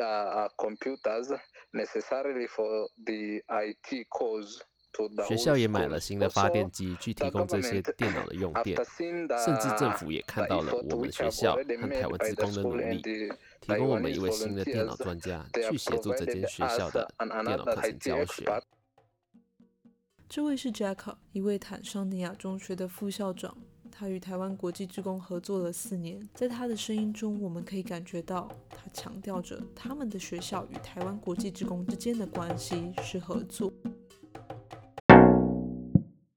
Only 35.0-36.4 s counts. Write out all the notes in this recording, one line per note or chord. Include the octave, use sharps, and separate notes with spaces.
B1 A#3 C#4 F#4 C5 A5